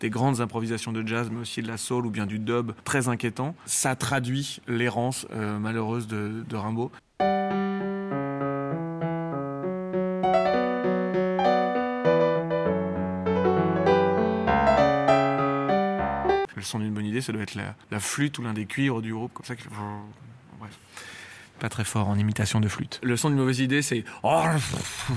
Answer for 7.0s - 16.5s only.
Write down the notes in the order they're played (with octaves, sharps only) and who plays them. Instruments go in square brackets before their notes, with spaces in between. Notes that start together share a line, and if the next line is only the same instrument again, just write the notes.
[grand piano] G3 D5 F#5
G3
G3
C#3
C#3
E3
E3
C#3
F#3
F#3
F#3 F#5
E5
D5 F#5
B3
F#3
F#3
G5
B3 D5 F#5
B3
E3 B4 D5
B4 D5
E3
B4 D5
F#2 A4 C#5
F#2
F#2 A4
B4
F#4 A4
E3
C#5
F#2 G4 B4
A3
C#2
E5
C#3 D5 F#5
C#3 E5 G5
C#3
G3 D5 F#5
C#2
F#4
G4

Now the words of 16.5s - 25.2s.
Le son d'une bonne idée, ça doit être la, flûte ou l'un des cuivres du groupe, comme ça. Bref pas très fort en imitation de flûte. Le son d'une mauvaise idée, c'est oh,